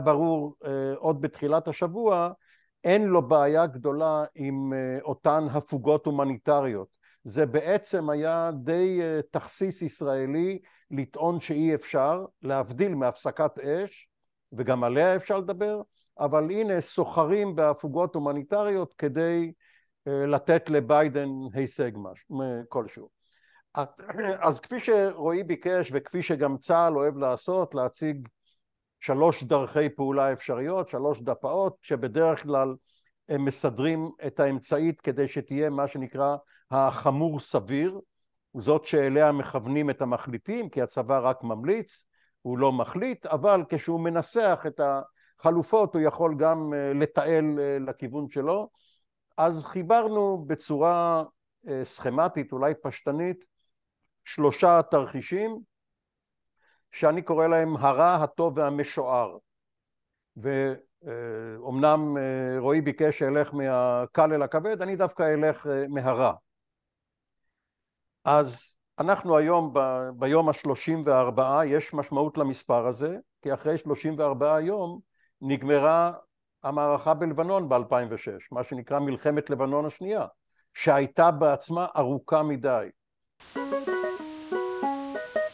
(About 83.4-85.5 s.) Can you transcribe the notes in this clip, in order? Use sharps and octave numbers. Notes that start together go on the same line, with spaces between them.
C#4 B4
C#5
F#4 D#5
B4
D#5
D#4
F#4 B4
C#4 G#5
B4 D#5
D#5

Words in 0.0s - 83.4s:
ברור אה, עוד בתחילת השבוע, אין לו בעיה גדולה עם אה, אותן הפוגות הומניטריות. זה בעצם היה די אה, תכסיס ישראלי לטעון שאי אפשר, להבדיל מהפסקת אש, וגם עליה אפשר לדבר, אבל הנה סוחרים בהפוגות הומניטריות כדי לתת לביידן הישג משהו, כלשהו. אז כפי שרועי ביקש וכפי שגם צה"ל אוהב לעשות, להציג שלוש דרכי פעולה אפשריות, שלוש דפאות, שבדרך כלל הם מסדרים את האמצעית כדי שתהיה מה שנקרא החמור סביר, זאת שאליה מכוונים את המחליטים, כי הצבא רק ממליץ, הוא לא מחליט, אבל כשהוא מנסח את החלופות הוא יכול גם אה, לתעל אה, לכיוון שלו. אז חיברנו בצורה אה, סכמטית, אולי פשטנית, שלושה תרחישים שאני קורא להם הרע, הטוב והמשוער. ואומנם רועי ביקש שאלך מהקל אל הכבד, אני דווקא אלך מהרע. אז אנחנו היום ב, ביום השלושים וארבעה, יש משמעות למספר הזה, כי אחרי שלושים וארבעה יום נגמרה המערכה בלבנון ב-2006, מה שנקרא מלחמת לבנון השנייה, שהייתה בעצמה ארוכה מדי.